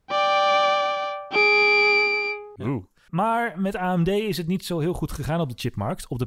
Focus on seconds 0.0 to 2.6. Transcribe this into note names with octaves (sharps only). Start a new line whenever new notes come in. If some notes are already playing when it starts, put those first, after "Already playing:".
D5 G5
G#4 D7